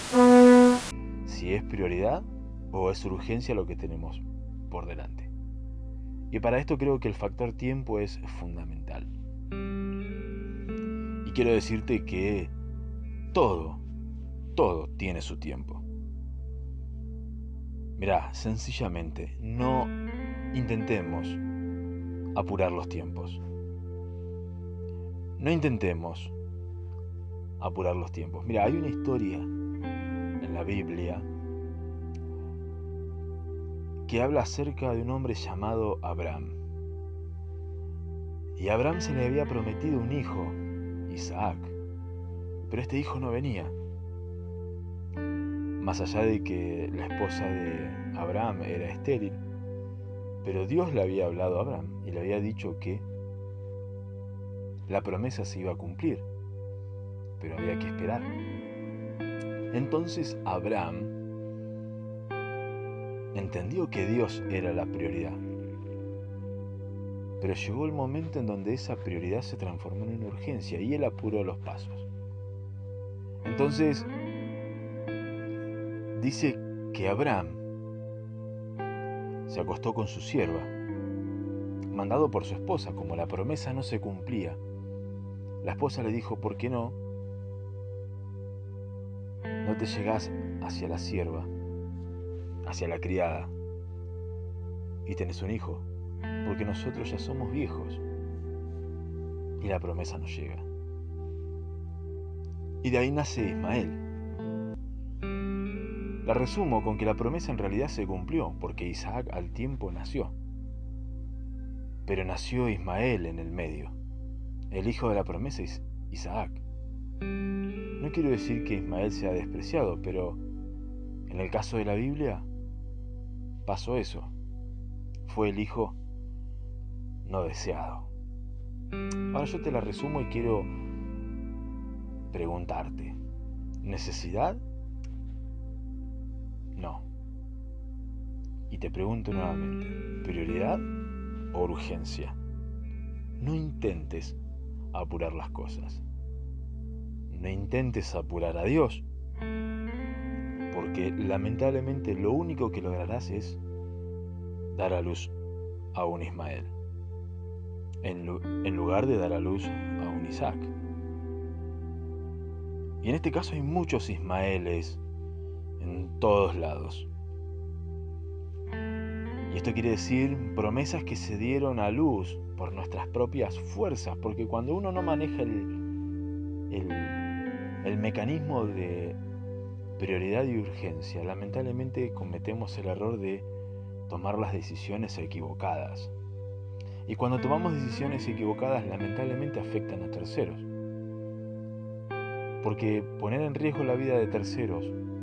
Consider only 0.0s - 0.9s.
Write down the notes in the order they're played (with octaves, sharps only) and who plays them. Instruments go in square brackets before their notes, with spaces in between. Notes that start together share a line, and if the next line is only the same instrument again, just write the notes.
[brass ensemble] B3